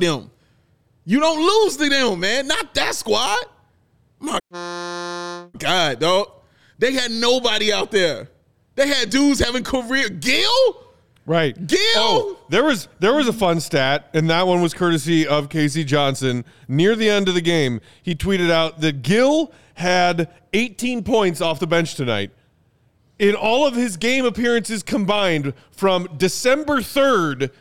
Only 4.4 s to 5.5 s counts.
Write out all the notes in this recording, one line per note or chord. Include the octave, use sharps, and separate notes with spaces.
F3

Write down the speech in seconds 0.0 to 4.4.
them. You don't lose to them, man. Not that squad. My